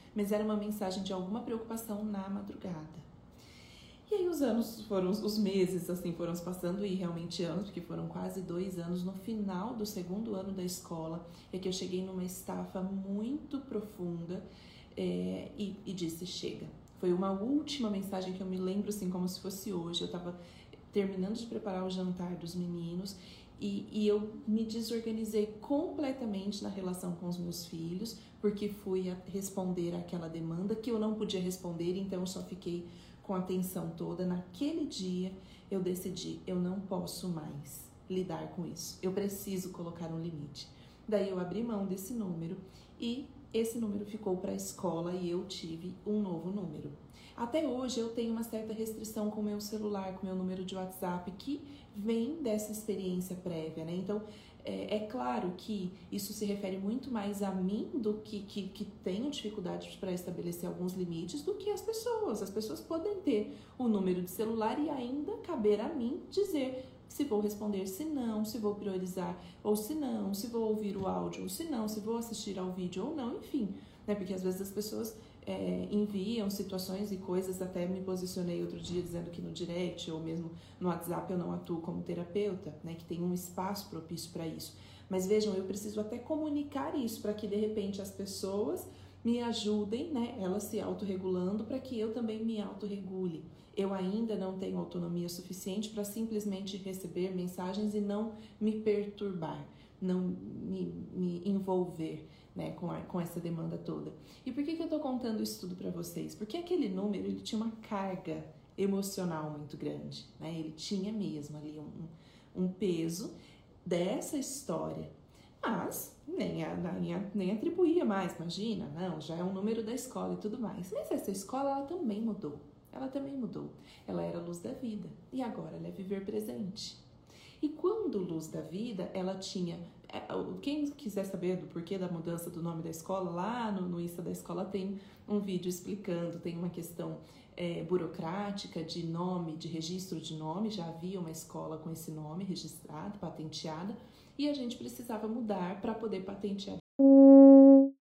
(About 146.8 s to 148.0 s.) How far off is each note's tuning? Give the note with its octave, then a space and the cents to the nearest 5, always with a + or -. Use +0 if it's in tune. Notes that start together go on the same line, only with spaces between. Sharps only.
C#4 -30